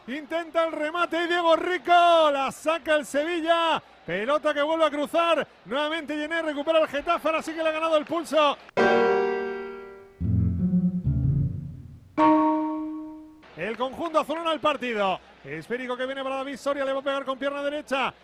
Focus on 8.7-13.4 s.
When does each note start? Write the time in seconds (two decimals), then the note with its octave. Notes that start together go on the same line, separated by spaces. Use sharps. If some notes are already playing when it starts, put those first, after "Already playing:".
8.77 G3 A#3 F#4 G4
10.21 F2 A2
10.59 F3 F#3
11.04 D2 C3 C#4
11.23 F#1 E2 A#2 C#3
12.18 D#4 D#5 A#5 C#6